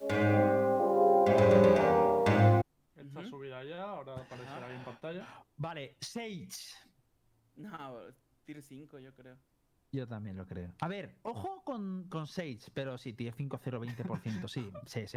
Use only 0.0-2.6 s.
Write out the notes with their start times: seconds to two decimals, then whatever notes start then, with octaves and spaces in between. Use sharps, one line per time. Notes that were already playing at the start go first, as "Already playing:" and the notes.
Already playing: G#3 C#4
0.10 G#2
0.26 G3 C4 G4 C5
0.76 C#3 G3 C4 F4 G#4
1.26 G#2 G3 C#4 E4 G#4 C5
1.38 G2
1.51 F2
1.64 F2
1.76 E2 A#2 G3 A#3 C#4
2.26 G#2 F3 C4 F4